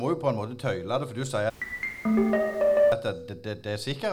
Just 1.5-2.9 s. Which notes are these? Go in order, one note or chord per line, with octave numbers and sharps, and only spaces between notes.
B6
C7
A3
G4
D#5
D5
D5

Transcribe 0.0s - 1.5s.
må jo på en måte tøyle det, for du sier